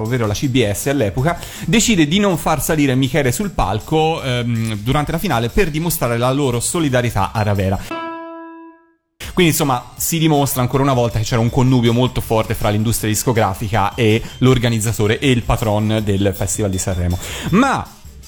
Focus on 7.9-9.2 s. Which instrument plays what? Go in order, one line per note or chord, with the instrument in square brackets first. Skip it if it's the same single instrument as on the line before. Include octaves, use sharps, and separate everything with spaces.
[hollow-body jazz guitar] E4